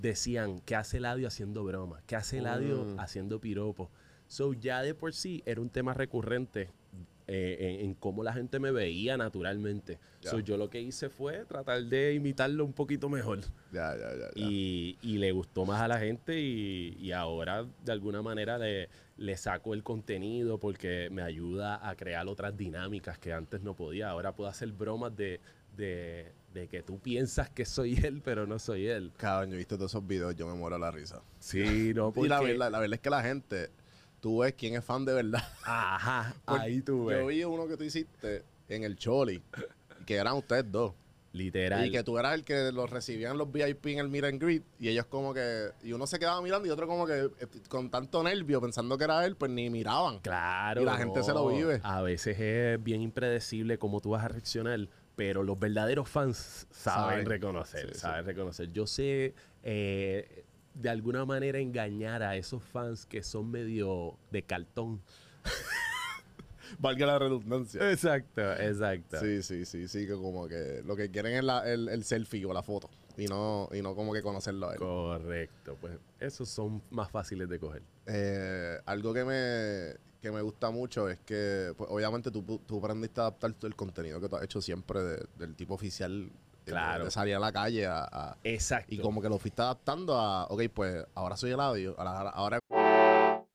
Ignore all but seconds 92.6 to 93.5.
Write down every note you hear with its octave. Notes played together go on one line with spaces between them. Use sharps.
A2 F#3 A3 E4 G4